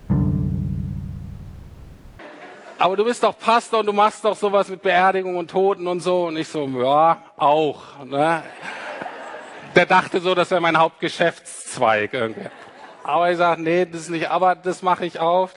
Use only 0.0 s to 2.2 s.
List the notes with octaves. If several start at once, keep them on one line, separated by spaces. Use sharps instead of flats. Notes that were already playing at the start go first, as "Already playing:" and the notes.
C2 F#2 D3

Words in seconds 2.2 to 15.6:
aber du bist doch Pastor und du machst doch sowas mit Beerdigung und Toten und so. Und ich so, ja, auch. Ne? Der dachte so, das wäre mein Hauptgeschäftszweig irgendwie. Aber ich sage, nee, das ist nicht, aber das mache ich auch.